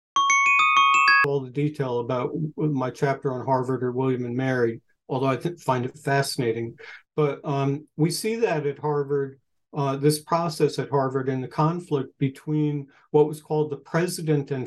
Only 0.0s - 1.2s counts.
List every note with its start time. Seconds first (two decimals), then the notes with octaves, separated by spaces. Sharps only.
0.16 C#6
0.30 C#7
0.46 D#7
0.59 D#6
0.77 C#6
0.94 E7
1.08 G#6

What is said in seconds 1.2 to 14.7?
all the detail about my chapter on Harvard or William and Mary, although I find it fascinating. But um, we see that at Harvard, uh, this process at Harvard and the conflict between what was called the president and